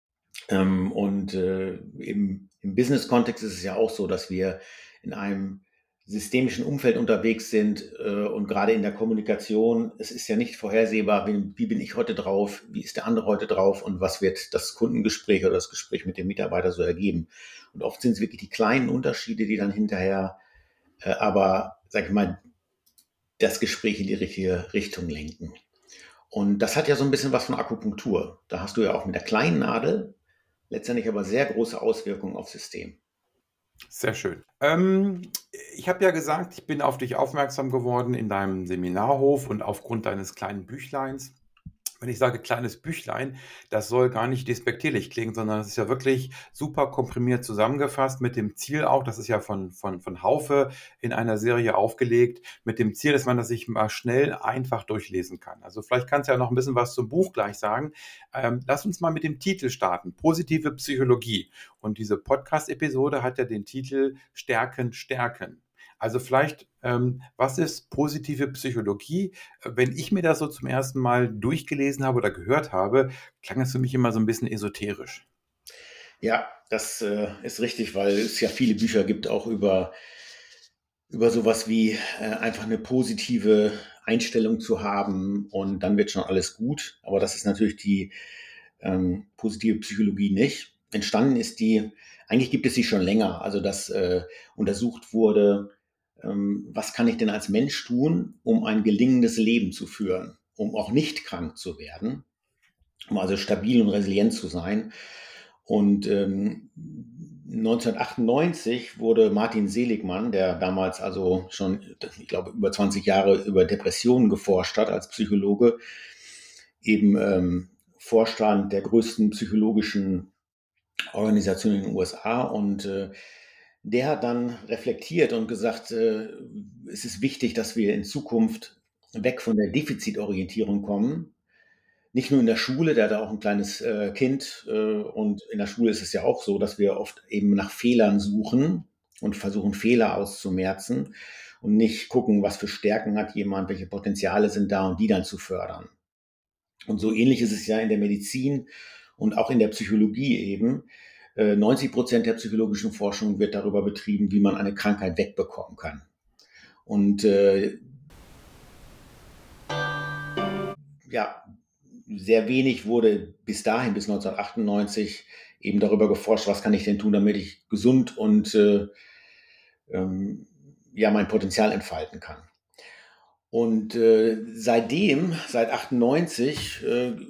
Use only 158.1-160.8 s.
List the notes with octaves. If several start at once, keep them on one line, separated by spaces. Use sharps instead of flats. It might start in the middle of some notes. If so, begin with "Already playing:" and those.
D3 B3 D4 G4
G3 F#4 D5 F5